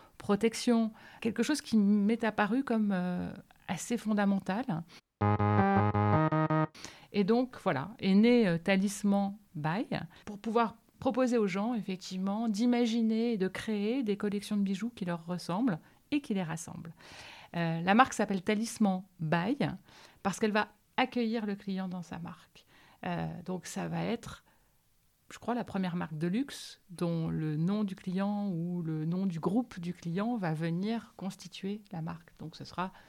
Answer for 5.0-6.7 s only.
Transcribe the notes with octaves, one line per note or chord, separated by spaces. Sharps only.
G#2
G#2
G3
G#2
G#2
D#3
D#3
D#3